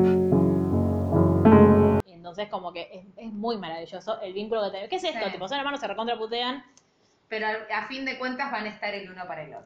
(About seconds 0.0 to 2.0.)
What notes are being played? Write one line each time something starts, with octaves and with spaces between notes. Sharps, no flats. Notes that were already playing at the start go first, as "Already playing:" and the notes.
Already playing: F#1 F#3
F#2 C#3 E3
F#1
F#2 C#3 E3
A3
F#1 G#3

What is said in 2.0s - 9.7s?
Y entonces como que es, es muy maravilloso el vínculo que tenemos. ¿Qué es esto? Tipo, son hermanos, se recontraputean. Pero al- a fin de cuentas van a estar el uno para el otro.